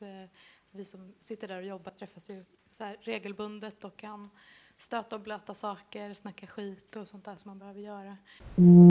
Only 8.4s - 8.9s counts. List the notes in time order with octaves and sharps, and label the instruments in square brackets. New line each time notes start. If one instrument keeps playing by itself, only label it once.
[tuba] F3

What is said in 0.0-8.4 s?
Eh, vi som sitter där och jobbar träffas ju så regelbundet och kan stöta och blöta saker, snacka skit och sånt där som man behöver göra.